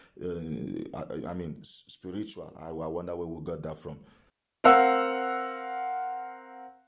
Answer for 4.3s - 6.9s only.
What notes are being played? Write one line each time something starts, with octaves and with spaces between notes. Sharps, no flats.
C4 A#4 F5 F#5 E6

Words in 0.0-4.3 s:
uh, I, I, mean, spiritual. I, I wonder where we got that from.